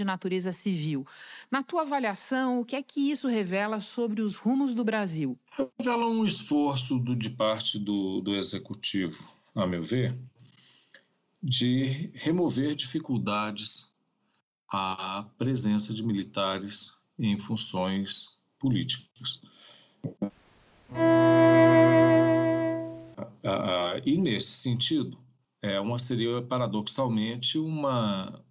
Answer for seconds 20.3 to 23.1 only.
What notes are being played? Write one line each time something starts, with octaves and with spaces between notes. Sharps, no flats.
B2 E4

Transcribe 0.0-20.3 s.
natureza civil. Na tua avaliação, o que é que isso revela sobre os rumos do Brasil? Revela um esforço do, de parte do, do executivo, a meu ver, de remover dificuldades à presença de militares em funções políticas.